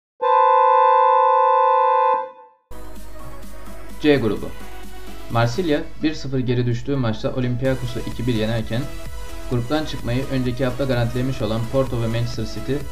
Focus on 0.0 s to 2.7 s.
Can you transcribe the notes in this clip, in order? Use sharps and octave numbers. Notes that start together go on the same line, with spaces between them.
B4 C5 A5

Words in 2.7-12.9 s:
C grubu Marsilya 1-0 geri düştüğü maçta Olympiakos'u 2-1 yenerken gruptan çıkmayı önceki hafta garantilemiş olan Porto ve Manchester City